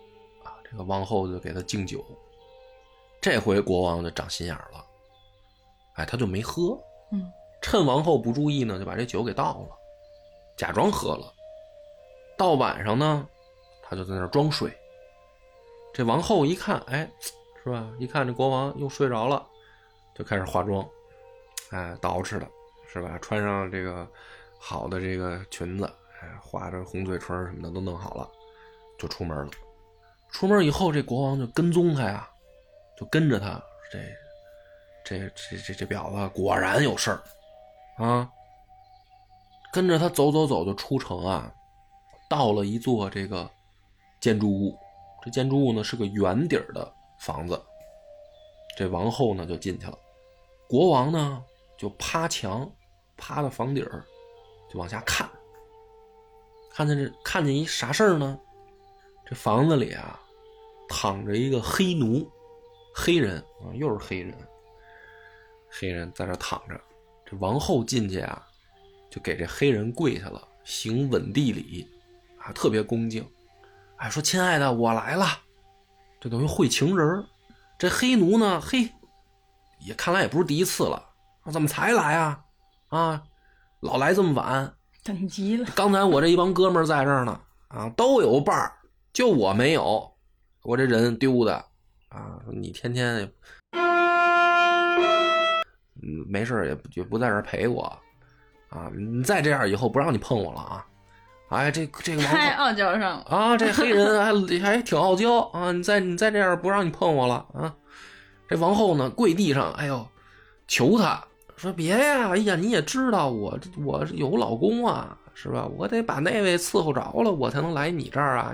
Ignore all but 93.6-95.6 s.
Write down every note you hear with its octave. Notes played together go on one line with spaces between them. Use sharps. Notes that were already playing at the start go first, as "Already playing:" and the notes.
F4
E5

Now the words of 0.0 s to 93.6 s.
啊，这个王后就给他敬酒。这回国王就长心眼了，哎，他就没喝，嗯，趁王后不注意呢，就把这酒给倒了，假装喝了。到晚上呢，他就在那装睡。这王后一看，哎，是吧？一看这国王又睡着了，就开始化妆，哎，捯饬的，是吧？穿上这个好的这个裙子，画着红嘴唇什么的都弄好了，就出门了。出门以后，这国王就跟踪他呀，就跟着他。这这这这这婊子果然有事儿啊！跟着他走走走，就出城啊，到了一座这个建筑物。这建筑物呢是个圆底儿的房子，这王后呢就进去了，国王呢就趴墙，趴到房顶儿，就往下看。看见这看见一啥事儿呢？这房子里啊躺着一个黑奴，黑人啊，又是黑人，黑人在这躺着。这王后进去啊，就给这黑人跪下了，行稳地礼，啊，特别恭敬。哎，说亲爱的，我来了，这等于会情人这黑奴呢，嘿，也看来也不是第一次了，怎么才来啊？啊，老来这么晚，等急了。刚才我这一帮哥们儿在这儿呢，啊，都有伴儿，就我没有，我这人丢的啊！你天天